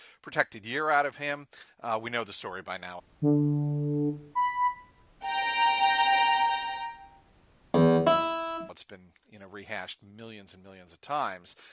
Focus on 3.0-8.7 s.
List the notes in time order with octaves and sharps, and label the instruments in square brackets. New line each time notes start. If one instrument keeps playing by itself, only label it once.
[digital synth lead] D3
B5
[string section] G5 A#5
[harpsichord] E2
E4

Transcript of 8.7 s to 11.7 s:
It's been you know rehashed millions and millions of times,